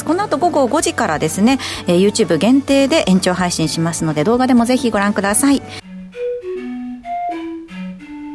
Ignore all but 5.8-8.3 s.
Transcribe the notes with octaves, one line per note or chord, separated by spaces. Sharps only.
F#3
B4
F#4
B3
F5
E4
F#3
D4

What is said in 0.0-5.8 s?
この後午後5時からですね、えー、YouTube 限定で延長配信しますので動画でもぜひご覧ください。